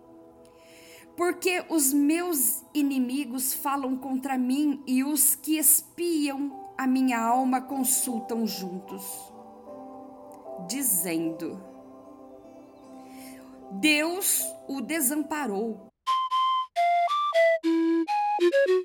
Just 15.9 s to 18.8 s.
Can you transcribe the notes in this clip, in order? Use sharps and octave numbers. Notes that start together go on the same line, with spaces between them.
C6
C6
F5
D6
E5
E4
G#5
F4
C#5
F#4